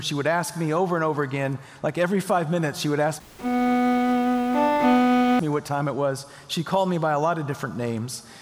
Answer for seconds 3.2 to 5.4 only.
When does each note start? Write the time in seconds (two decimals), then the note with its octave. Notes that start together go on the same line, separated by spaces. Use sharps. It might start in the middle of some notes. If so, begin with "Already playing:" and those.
3.41 B3
4.54 D4
4.82 B3